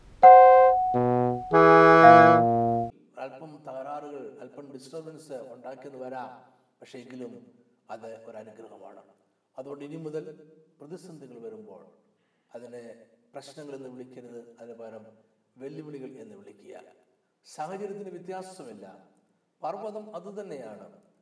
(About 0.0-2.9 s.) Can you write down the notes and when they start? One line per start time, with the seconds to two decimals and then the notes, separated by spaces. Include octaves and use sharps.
0.23 C5 F#5
0.94 B2
1.53 E3 G#4
2.03 A#2 F5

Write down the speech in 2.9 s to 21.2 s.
അല്പം തകരാറുകൾ അല്പം ഡിസ്റ്റർബൻസ് ഉണ്ടാക്കിയെന്ന് വരാം. പക്ഷേ എങ്കിലും അത് ഒരു അനുഗ്രഹമാണ് അതുകൊണ്ട് ഇനി മുതൽ പ്രതിസന്ധികൾ വരുമ്പോൾ അതിനെ പ്രശ്നങ്ങൾ എന്ന് വിളിക്കരുത്. അതിന് പകരം വെല്ലുവിളികൾ എന്ന് വിളിക്കുക. സാഹചര്യത്തിന് വ്യത്യാസമില്ല. പർവതം അതുതന്നെയാണ്